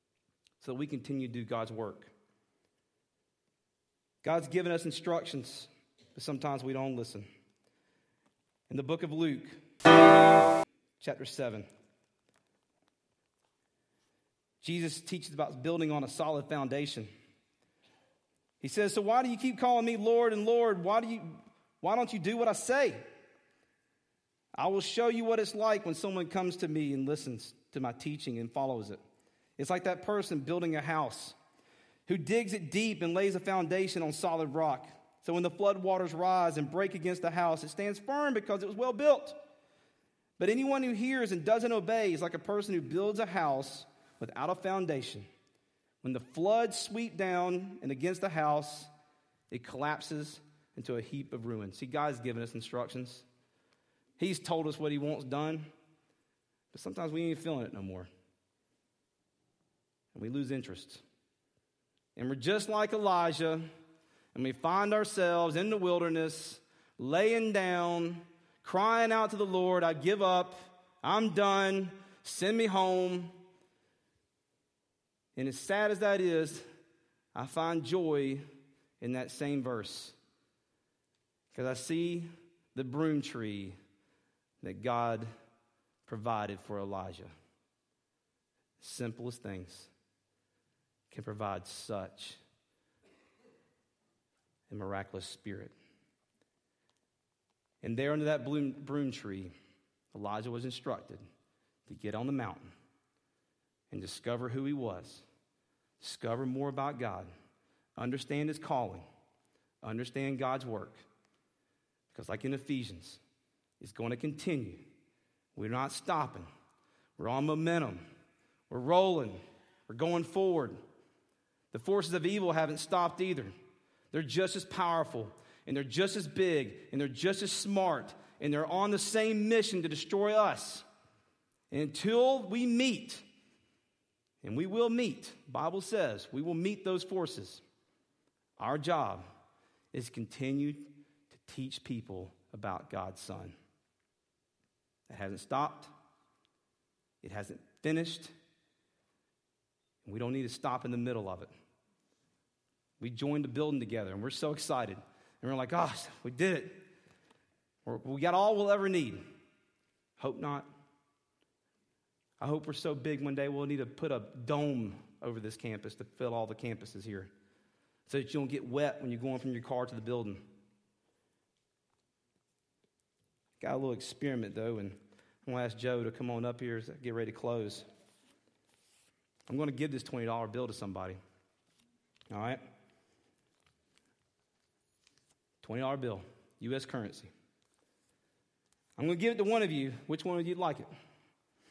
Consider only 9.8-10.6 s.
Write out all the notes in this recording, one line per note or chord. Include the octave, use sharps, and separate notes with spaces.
A2 E3 G3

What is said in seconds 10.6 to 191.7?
chapter 7, Jesus teaches about building on a solid foundation. He says, So why do you keep calling me Lord and Lord? Why, do you, why don't you do what I say? I will show you what it's like when someone comes to me and listens to my teaching and follows it. It's like that person building a house who digs it deep and lays a foundation on solid rock. So when the floodwaters rise and break against the house, it stands firm because it was well built. But anyone who hears and doesn't obey is like a person who builds a house without a foundation. When the floods sweep down and against the house, it collapses into a heap of ruins. See, God's given us instructions. He's told us what He wants done, but sometimes we ain't feeling it no more. And we lose interest. And we're just like Elijah, and we find ourselves in the wilderness, laying down, crying out to the Lord, I give up, I'm done, send me home. And as sad as that is, I find joy in that same verse. Because I see the broom tree that God provided for Elijah. Simplest things can provide such a miraculous spirit. And there under that broom tree, Elijah was instructed to get on the mountain and discover who he was, discover more about God, understand his calling, understand God's work. Because, like in Ephesians, it's going to continue. We're not stopping, we're on momentum, we're rolling, we're going forward. The forces of evil haven't stopped either. They're just as powerful, and they're just as big, and they're just as smart, and they're on the same mission to destroy us. And until we meet, and we will meet, Bible says, we will meet those forces. Our job is to continue to teach people about God's Son. That hasn't stopped, it hasn't finished, we don't need to stop in the middle of it. We joined the building together, and we're so excited. And we're like, gosh, we did it. We're, we got all we'll ever need. Hope not. I hope we're so big one day we'll need to put a dome over this campus to fill all the campuses here so that you don't get wet when you're going from your car to the building. Got a little experiment though, and I'm to ask Joe to come on up here as I get ready to close. I'm going to give this $20 bill to somebody. All right? $20 bill, U.S. currency. I'm going to give it to one of you. Which one of you'd like it?